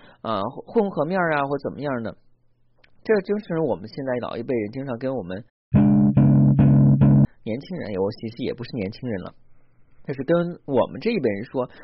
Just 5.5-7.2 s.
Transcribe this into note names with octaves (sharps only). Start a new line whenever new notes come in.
C#3 G#3 B3 D4
C#3 G#3 B3 D4
C#3 G#3 B3 D4
C#3 G#3 B3 D4